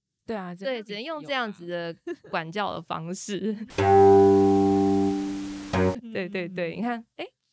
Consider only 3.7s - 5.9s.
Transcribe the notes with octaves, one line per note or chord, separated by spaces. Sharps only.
G2
F#2